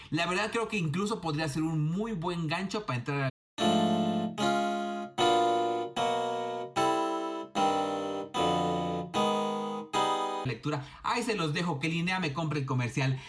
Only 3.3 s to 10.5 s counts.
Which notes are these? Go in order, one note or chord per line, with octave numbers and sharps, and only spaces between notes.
G#2 F3 A3 D4
G#3 C#4 F4
A#2 F#3 B3 D4 F4
B2 F#3 A#3
G3 C4 E4 A4
G2 D#3 G3 C4
F2 D3 F#3 B3
D#3 G#3 B3
G3 B3 D#4 G#4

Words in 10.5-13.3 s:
lectura. Ahí se los dejo, que Linea me compre el comercial.